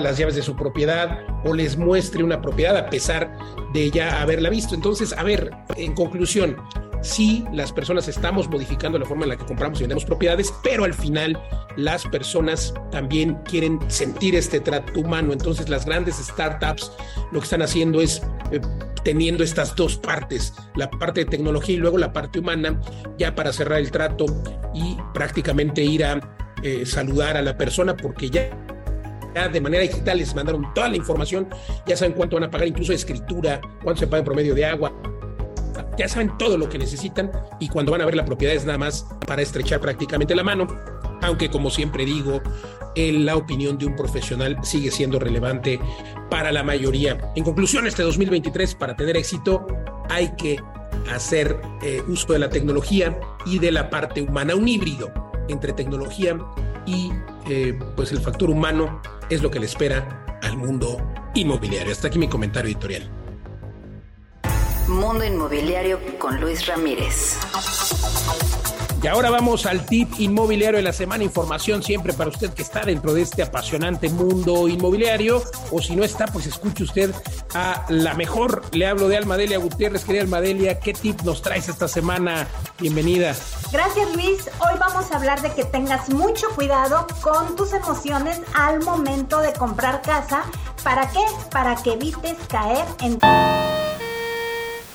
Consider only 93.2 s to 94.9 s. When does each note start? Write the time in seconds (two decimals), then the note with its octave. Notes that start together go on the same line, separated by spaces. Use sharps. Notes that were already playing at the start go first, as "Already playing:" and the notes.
93.23 C2 F2 D#5 A5
94.00 A#4